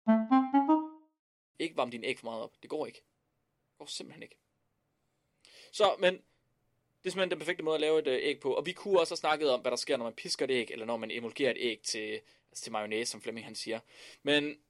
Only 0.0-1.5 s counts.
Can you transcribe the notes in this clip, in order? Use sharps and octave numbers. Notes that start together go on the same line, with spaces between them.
A3
C4
C#4
D#4